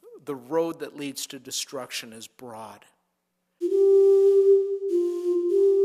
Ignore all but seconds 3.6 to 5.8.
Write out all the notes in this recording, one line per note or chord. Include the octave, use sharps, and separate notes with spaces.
F4
G4
F4
G4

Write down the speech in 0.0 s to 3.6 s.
the road that leads to destruction is broad,